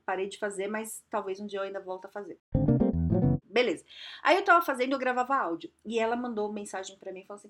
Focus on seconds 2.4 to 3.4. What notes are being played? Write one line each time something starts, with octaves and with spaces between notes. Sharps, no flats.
G#1 D3 C4
C3 A#3 D4
G3 A3 A#3 C4
E2
A2 F3 F#3
F#1 C#3 E3 B3